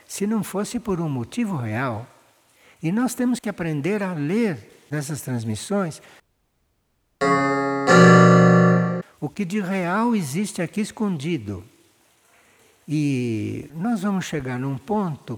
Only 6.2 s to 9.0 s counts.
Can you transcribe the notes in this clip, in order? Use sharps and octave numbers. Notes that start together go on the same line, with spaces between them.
C#3
B2 F3 G3 A#3 D4